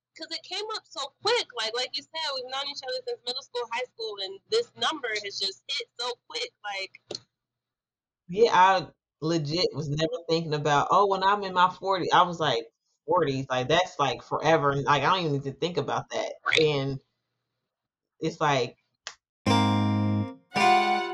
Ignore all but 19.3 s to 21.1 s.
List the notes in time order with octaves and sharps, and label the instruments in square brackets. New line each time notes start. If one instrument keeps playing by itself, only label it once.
[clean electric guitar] G#2 [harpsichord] A#3 C4
[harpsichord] G3 F4 [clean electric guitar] G#3 G4 [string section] F#5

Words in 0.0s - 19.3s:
because it came up so quick. Like like you said, we've known each other since middle school, high school, and this number has just hit so quick. Like yeah, I legit was never thinking about, oh, when I'm in my 40s, I was like, 40s, like that's like forever. And like, I don't even need to think about that. And it's like,